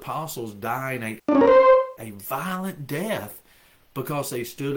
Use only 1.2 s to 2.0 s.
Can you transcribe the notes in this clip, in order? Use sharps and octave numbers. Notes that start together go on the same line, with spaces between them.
D4
C#4
A#4
C5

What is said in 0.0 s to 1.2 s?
apostles dying a,